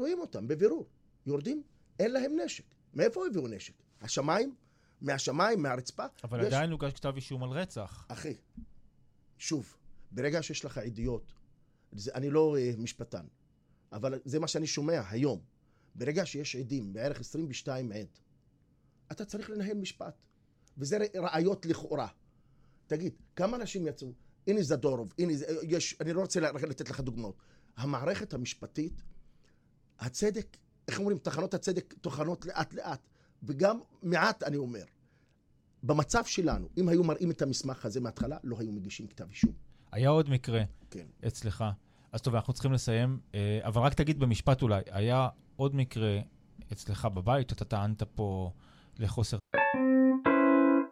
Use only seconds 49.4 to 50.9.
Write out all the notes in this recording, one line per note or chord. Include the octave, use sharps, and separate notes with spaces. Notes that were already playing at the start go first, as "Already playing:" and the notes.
C#5 A5
C4
C#4 E4 B4 C5